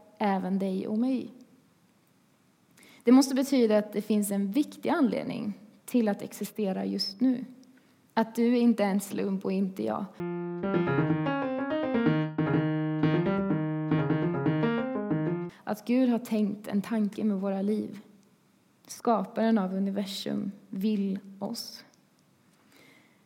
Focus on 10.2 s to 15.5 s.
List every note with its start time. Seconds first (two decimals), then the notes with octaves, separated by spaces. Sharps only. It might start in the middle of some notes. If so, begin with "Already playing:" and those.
Already playing: F3
10.63 G3
10.74 F3
10.87 C#3
10.98 D#3
11.10 D#3
11.26 C#4
11.42 C4
11.58 C#4
11.70 D#4
11.83 C4
11.94 A#3
12.06 D#3
12.38 D#3
12.46 C#3
12.53 D#3
13.03 D#3
13.14 F3
13.26 G3
13.38 G3
13.50 D#3
13.91 D#3
13.98 C#3
14.10 D#3
14.22 F3
14.34 C#3
14.46 D#3
14.63 A#3
14.78 C4
14.95 G#3
15.11 D#3
15.27 F3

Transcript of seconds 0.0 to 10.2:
även dig och mig. Det måste betyda att det finns en viktig anledning till att existera just nu. Att du inte är en slump och inte jag.